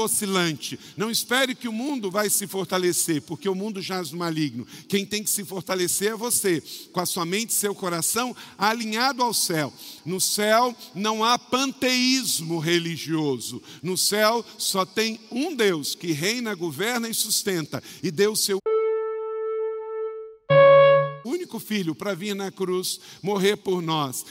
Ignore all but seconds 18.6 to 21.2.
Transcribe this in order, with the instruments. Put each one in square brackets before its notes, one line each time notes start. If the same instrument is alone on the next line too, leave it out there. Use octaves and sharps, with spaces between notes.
[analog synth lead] A4
[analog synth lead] D3 [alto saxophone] C#5